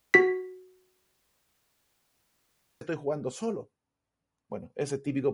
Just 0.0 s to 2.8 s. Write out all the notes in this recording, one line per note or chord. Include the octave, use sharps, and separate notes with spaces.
F#4 B6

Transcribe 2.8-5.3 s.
estoy jugando solo? Bueno, ese típico